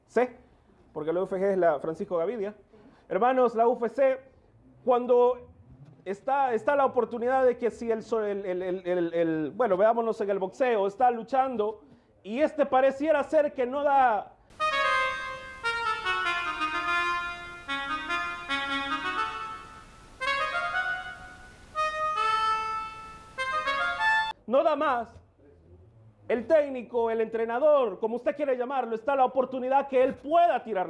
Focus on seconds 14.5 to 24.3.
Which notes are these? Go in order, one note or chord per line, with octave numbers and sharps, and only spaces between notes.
D#5
C#5
C5
A#4
A4
F#4
F4
D#4
D#4
F4
F4
C#4
D#4
F4
C#4
C#4
D#4
F#4
A4
C5
C#5
D#5
F5
F#5
D#5
A4
C5
D#5
C#5
F5
A5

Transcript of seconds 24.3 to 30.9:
no da más, el técnico, el entrenador, como usted quiere llamarlo, está la oportunidad que él pueda tirar